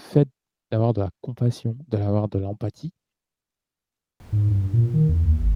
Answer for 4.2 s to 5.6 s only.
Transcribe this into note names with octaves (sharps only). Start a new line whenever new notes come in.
G#2
G2
A#2
D#3
E2
D#2
G#1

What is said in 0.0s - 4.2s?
fait d'avoir de la compassion, d'avoir de l'empathie